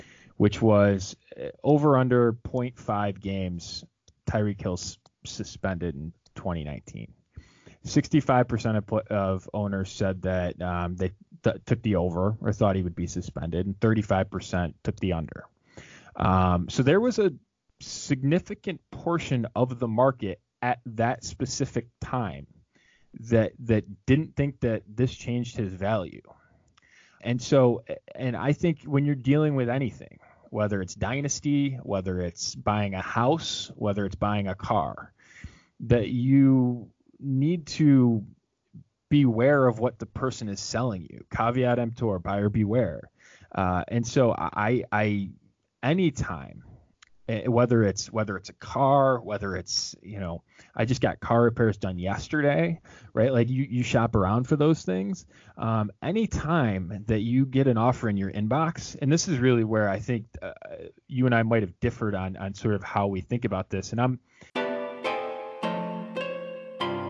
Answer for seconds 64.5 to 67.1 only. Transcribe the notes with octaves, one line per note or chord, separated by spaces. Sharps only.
B3 G4 B4 D5 E5 A5
A4 C5 D#5 G5 G#5
F3 A3 C5 C#5 D#5
C5 C#5
C2 G2 G3 F4 B5 C6